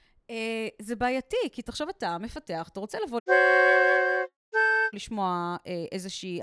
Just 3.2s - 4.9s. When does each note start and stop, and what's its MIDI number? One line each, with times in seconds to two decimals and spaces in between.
3.28 4.22 66
3.28 4.22 72
3.28 4.22 73
3.28 4.22 91
4.54 4.86 69
4.54 4.86 91